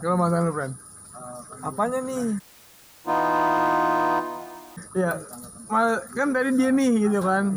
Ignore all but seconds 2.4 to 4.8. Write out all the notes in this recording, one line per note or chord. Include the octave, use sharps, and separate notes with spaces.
E3 B3 D#4 F4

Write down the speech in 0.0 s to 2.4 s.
Kalau mantan lu, friend? Apanya nih?